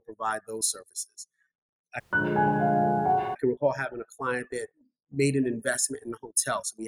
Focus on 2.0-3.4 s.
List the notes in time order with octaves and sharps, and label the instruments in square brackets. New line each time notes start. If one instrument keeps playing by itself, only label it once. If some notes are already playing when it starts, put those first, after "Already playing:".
[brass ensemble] D3 F3 G#3 [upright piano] F#6
[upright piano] G#5
F5
[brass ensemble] F#4 [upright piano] F#5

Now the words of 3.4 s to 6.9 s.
can recall having a client that made an investment in a hotel. So we